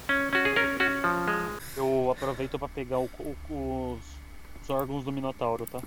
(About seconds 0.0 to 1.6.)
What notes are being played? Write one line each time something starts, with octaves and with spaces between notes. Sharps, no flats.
C#4
C#4 F#4
G#4
C#4 A#4
C#4 F#4
F3
G#3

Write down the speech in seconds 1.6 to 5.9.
Eu aproveito pra pegar o- o- os, os órgãos do Minotauro, tá?